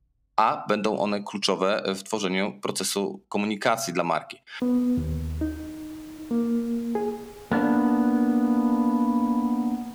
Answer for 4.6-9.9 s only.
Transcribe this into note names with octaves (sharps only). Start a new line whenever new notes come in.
B3
D#2
D#4
A#3
G#4
A#3 B3 D4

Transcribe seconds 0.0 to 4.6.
a będą one kluczowe w tworzeniu procesu komunikacji dla marki.